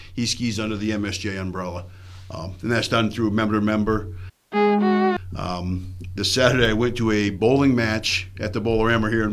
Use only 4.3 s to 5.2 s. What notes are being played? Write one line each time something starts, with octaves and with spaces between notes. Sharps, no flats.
G#3 G#4
F#4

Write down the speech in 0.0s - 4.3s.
he skis under the MSJ umbrella, um, and that's done through member to member.